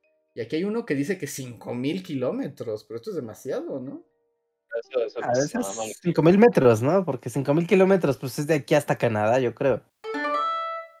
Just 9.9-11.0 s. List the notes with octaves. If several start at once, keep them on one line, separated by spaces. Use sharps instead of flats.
A4
D4
D5
E5